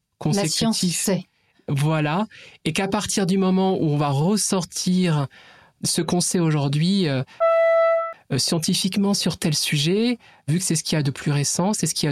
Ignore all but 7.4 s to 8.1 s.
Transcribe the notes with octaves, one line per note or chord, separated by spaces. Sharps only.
E5